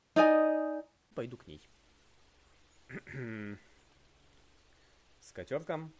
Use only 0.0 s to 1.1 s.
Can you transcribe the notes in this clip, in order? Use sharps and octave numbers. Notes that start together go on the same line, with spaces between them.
D#4 D5 D#5 G#5